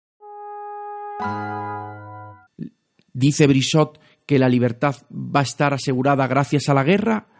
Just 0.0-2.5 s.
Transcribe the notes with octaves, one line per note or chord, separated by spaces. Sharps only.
G#4
G#2 A3 F#5 B5 F6